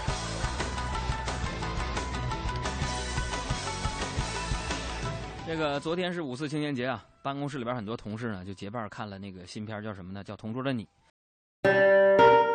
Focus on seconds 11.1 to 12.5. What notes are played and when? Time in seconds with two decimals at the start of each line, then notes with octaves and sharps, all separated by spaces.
11.65 G3
12.19 A#4